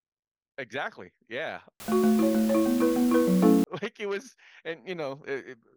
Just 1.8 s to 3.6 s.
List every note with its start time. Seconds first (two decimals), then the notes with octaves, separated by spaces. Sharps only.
1.88 A3 F#4
2.04 A3
2.19 E4 C#5
2.34 A3
2.49 C#5
2.54 E4
2.66 B3
2.80 E4 B4
2.96 B3
3.11 E4 B4
3.27 F#3
3.42 A3 C#4 E4 A4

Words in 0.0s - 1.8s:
Exactly. Yeah.